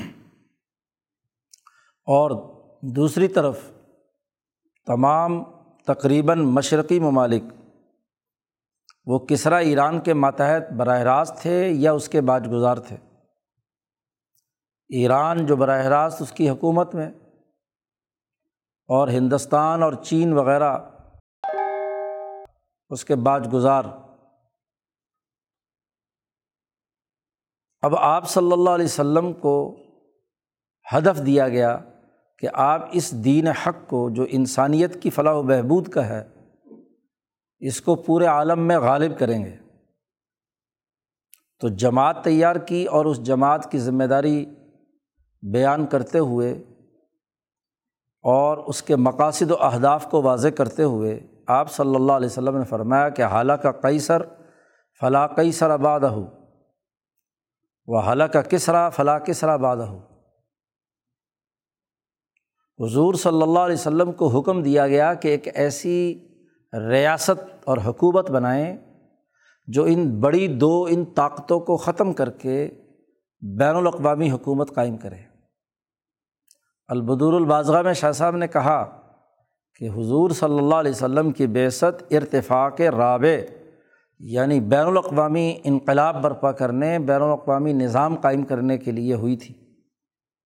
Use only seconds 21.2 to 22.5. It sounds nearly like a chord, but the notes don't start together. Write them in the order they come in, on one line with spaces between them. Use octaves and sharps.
G5 D#5 G4 G#5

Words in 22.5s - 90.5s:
اس کے باج گزار اب آپ صلی اللہ علیہ وسلم کو ہدف دیا گیا کہ آپ اس دین حق کو جو انسانیت کی فلاح و بہبود کا ہے، اس کو پورے عالم میں غالب کریں گے۔ تو جماعت تیار کی اور اس جماعت کی ذمہ داری بیان کرتے ہوئے اور اس کے مقاصد و اہداف کو واضح کرتے ہوئے آپ صلی اللہ علیہ وسلم نے فرمایا کہ حالہ کا قیصر فلاں قیصر آباد ہو وہ حالہ کا کسرا فلاں کسرا آباد ہو حضور صلی اللہ علیہ وسلم کو حکم دیا گیا کہ ایک ایسی ریاست اور حکومت بنائیں جو ان بڑی دو ان طاقتوں کو ختم کر کے بین الاقوامی حکومت قائم کرے۔ البدور الباضغہ میں شاہ صاحب نے کہا کہ حضور صلی اللہ علیہ وسلم کی بیست ارتفاق رابع یعنی بین الاقوامی انقلاب برپا کرنے، بین الاقوامی نظام قائم کرنے کے لیے ہوئی تھی۔